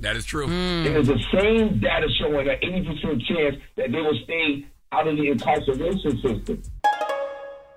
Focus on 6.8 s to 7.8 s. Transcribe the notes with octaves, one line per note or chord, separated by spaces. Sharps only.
G#5
F5
D#5
C#5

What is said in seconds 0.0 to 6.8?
That is true. Hmm. And there's the same data showing an 80% chance that they will stay out of the incarceration system